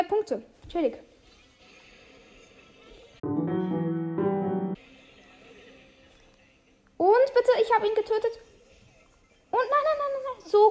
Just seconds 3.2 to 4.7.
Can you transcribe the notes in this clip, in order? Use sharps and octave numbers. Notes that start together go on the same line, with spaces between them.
D3
E3
F#3
E3
G3
F#3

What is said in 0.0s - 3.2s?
Punkte. Chillig.